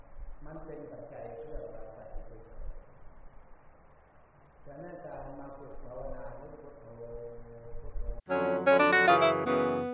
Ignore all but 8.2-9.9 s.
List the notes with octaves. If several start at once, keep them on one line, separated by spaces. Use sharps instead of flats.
F2 D3 F#3 C#4
F2 D3 F#3 C#4
D4
F#4
F#2 C#3 E3 F4
E4
F#2 C#3 E3 B3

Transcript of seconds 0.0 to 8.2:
มันเป็นปัจจัยเพื่อเราใส่ใจฉะนั้นการมาฝึกภาวนาพุทโธพุทโธ